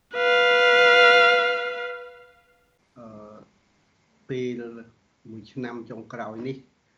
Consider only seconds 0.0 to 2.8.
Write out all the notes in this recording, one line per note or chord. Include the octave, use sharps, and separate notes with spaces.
B4 F5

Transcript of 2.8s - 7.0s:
អឺពេលមួយឆ្នាំចុងក្រោយនេះ